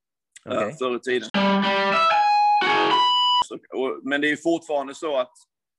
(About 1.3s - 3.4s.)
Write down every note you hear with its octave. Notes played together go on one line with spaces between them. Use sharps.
G3
G3
E5
G#5
F#4 G#4
B5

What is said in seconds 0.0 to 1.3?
Okay. Uh, förr i tiden.